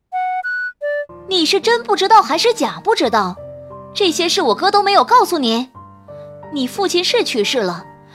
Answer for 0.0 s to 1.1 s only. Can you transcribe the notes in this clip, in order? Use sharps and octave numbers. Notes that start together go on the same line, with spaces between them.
F#5
F#6
D5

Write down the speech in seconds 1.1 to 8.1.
你是真不知道还是假不知道？这些事我哥都没有告诉你。你父亲是去世了，